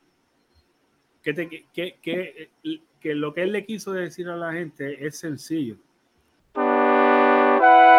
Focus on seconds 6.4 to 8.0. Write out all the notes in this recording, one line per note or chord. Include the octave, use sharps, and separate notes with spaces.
B3 D4 G4 C#5
E4 B4 F#5